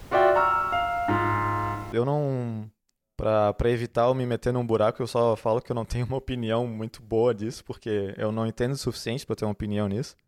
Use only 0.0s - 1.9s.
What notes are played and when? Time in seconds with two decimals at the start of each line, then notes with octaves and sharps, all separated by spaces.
0.11 F4 F#4 D5 E5 G5
0.36 A#5 C#6 E6 F6
0.72 F5
1.08 G#2 F4 F5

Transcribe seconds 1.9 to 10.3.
Eu não. Para evitar eu me meter num buraco, eu só falo que eu não tenho uma opinião muito boa disso, porque eu não entendo o suficiente para ter uma opinião nisso.